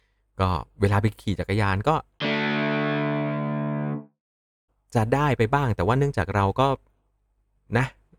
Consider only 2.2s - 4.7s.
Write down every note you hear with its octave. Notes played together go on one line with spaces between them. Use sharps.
D3 A3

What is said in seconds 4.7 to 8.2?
จะได้ไปบ้าง แต่ว่าเนื่องจากเราก็นะ